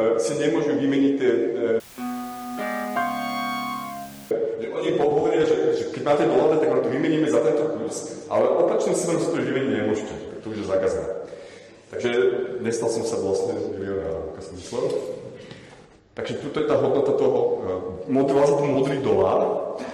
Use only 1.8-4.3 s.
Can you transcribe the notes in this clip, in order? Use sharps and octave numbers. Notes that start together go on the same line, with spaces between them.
B2 B3
G3 G#3 D5
C#2 F5 C6 C#6 G6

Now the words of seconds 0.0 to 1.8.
si nemôžu vymeniť tie, e,